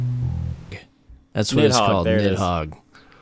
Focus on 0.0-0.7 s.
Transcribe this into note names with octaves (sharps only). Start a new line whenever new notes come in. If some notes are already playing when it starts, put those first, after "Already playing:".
Already playing: B2
E1